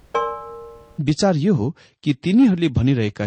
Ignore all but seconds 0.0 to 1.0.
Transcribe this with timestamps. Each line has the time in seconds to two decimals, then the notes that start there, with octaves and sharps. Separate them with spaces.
0.14 A#4 D5 G#5 C6 E6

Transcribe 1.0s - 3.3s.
विचार यो हो कि तिनीहरूले भनिरहेका